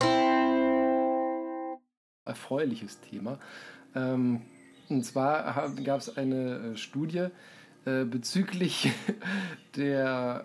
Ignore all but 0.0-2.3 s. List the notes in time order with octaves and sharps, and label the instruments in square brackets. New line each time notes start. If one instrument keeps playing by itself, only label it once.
[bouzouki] C4 E4